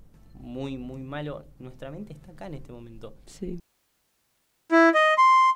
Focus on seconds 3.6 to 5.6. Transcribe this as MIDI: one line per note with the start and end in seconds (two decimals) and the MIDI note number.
4.72 4.89 64
4.94 5.14 75
5.18 5.50 84